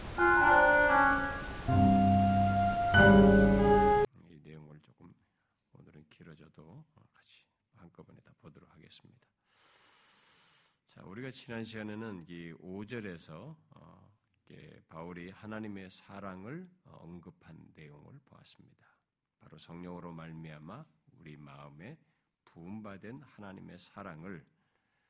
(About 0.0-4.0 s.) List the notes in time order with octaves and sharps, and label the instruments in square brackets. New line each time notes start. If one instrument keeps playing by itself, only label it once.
[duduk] F4 [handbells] G#5 C6 F#6
[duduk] D4 [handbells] G5 A#5
[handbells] C5
[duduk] C#4 [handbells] D6 F#6 G#6
[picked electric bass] G2 C3 [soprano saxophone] F5
[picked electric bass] G#1 G#2 [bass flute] C#3 [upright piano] G3 F#6
[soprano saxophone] G#4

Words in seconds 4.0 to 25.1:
이 내용을 조금 오늘은 길어져도 같이 한꺼번에 다 보도록 하겠습니다. 자, 우리가 지난 시간에는 이 5절에서 어, 바울이 하나님의 사랑을 언급한 내용을 보았습니다. 바로 성령으로 말미암아 우리 마음에 부음받은 하나님의 사랑을